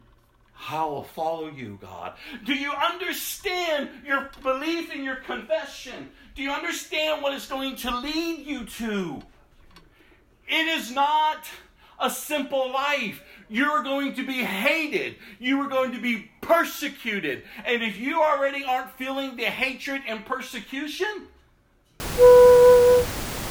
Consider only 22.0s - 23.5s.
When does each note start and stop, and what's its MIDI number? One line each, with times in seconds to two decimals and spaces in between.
22.19 22.99 71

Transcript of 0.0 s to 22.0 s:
I will follow you, God. Do you understand your belief in your confession? Do you understand what it's going to lead you to? It is not a simple life. You're going to be hated. You are going to be persecuted. And if you already aren't feeling the hatred and persecution,